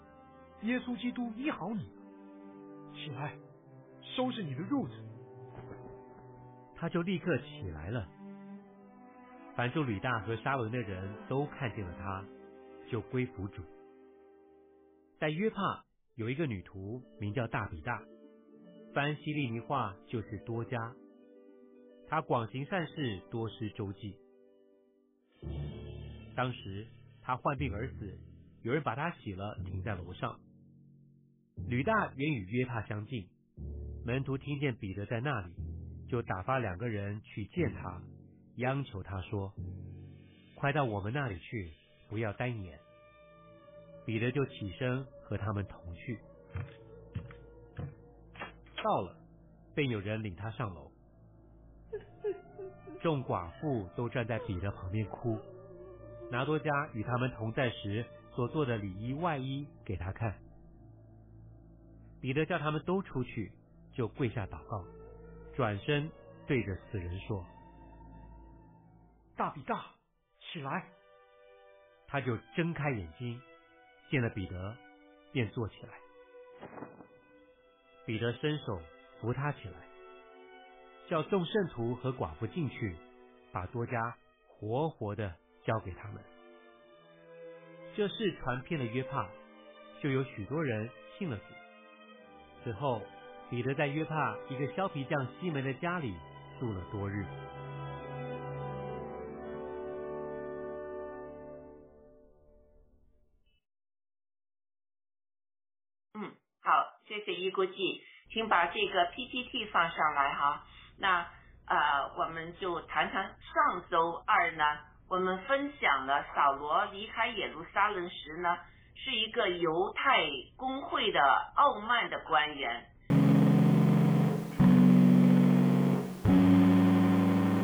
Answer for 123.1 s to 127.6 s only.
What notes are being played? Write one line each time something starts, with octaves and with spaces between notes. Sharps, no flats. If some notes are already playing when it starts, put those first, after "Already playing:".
Already playing: C#3 E3 G#3 C#4
C#3 F#3 B3
G#2 F#3 C#4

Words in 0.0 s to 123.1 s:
耶稣基督医好你，起来，收拾你的褥子。他就立刻起来了。凡住吕大和沙伦的人都看见了他，就归服主。在约帕有一个女徒名叫大比大，班希利尼话就是多加。他广行善事，多施周济。当时他患病而死，有人把他洗了，停在楼上。吕大原与约帕相近，门徒听见彼得在那里，就打发两个人去见他，央求他说：“快到我们那里去，不要单言。”彼得就起身和他们同去。到了，便有人领他上楼。众寡妇都站在彼得旁边哭。拿多加与他们同在时所做的里衣外衣给他看。彼得叫他们都出去，就跪下祷告，转身对着死人说：“大比大，起来！”他就睁开眼睛。见了彼得，便坐起来。彼得伸手扶他起来，叫众圣徒和寡妇进去，把多加活活的交给他们。这事传遍了约帕，就有许多人信了主。此后，彼得在约帕一个削皮匠西门的家里住了多日。一国际，请把这个 PPT 放上来哈。那呃，我们就谈谈上周二呢，我们分享了扫罗离开耶路撒冷时呢，是一个犹太公会的傲慢的官员，